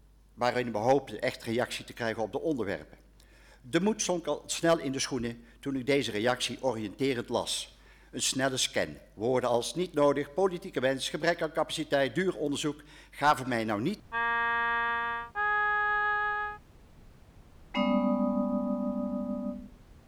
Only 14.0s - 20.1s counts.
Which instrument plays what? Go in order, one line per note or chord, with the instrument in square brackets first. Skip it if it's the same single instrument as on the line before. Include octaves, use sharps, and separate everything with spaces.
[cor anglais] A#3
G#4
[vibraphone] G3 G#3 B3 C#4 D5 D#6